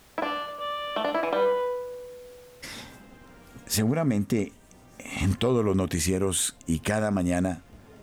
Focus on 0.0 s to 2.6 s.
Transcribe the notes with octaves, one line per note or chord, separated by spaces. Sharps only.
E4
D4 D5
D5
A3
D4
E4
E3
G3 B4